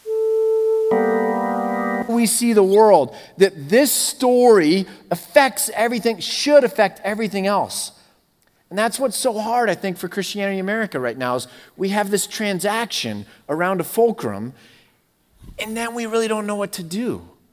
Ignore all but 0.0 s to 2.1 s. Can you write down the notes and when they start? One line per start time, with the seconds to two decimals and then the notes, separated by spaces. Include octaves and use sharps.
0.06 A4
0.91 G3 A#3 B3